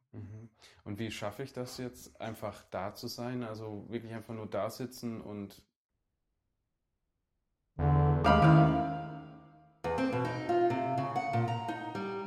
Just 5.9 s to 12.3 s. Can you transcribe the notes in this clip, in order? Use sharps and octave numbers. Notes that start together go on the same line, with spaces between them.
E2 D3
D#2 D#3 G#3 A3 C#4 F5 B5 D6
C3 D#3 E4 F5
E2
C4
B2
D#4
F4
C3
C#3
F#5
A#2
A#5
D#4
G3